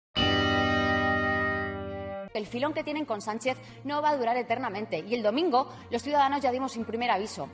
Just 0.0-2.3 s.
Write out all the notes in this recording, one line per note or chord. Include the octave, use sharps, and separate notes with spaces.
E2 G2 B2 G3 D#5 F#7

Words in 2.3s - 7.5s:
El filón que tienen con Sánchez no va a durar eternamente. Y el domingo los ciudadanos ya dimos un primer aviso.